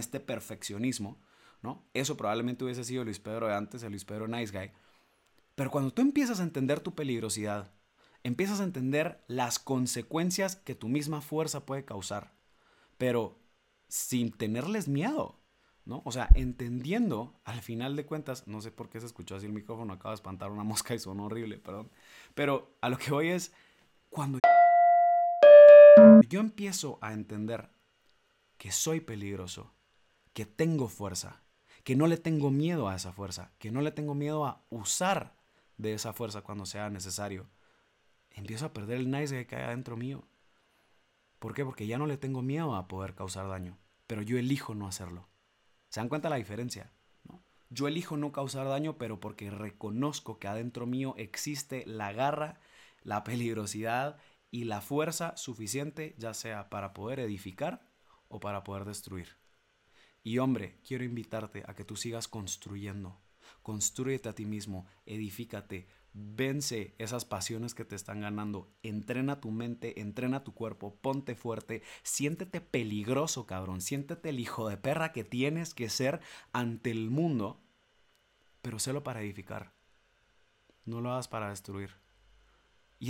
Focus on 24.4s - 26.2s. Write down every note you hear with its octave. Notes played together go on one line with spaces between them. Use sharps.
F5
D5
D5
A3